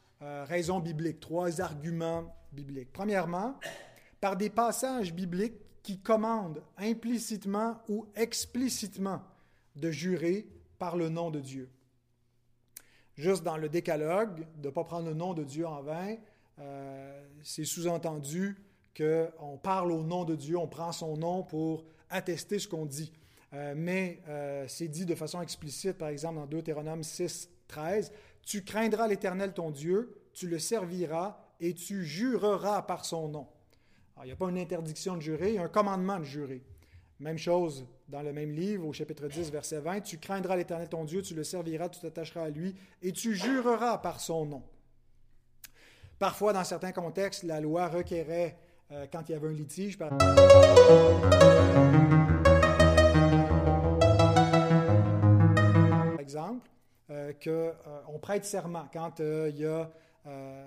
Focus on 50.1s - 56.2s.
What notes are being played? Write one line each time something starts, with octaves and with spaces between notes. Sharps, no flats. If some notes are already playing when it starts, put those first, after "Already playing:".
Already playing: C#3
F#2 E5
F#2 C#5
F#2 C#5
D#5
F#2
B4
E3
F#2
F#2
D#5
E3 C#5
F#2
C#3
D#3
D#3
E2
E2 C#5
E2 D#5
E2 D#5
E2 D#5
D#3
D#3
E2
D#3
E2
G#2 E5
E3 E5
E3 F#5
E3 E5
E3
G#2
G#2
G#2
E3
G#2 D#5
E3
E3